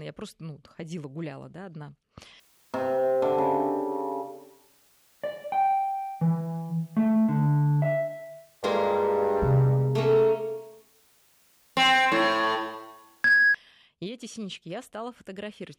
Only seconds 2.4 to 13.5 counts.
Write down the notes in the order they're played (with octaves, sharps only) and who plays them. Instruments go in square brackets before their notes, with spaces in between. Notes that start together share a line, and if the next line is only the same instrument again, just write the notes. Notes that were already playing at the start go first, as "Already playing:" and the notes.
[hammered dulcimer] C3
D3
C#3
[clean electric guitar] D5
G5
E3
A3
D3
E5
[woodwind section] G2 [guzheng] G#3 A#3 F4
[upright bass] C3 B3
[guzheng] A3 A#3 C#4
[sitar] C4
A2
[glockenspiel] G#6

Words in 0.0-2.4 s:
Я просто, ну, ходила, гуляла, да, одна.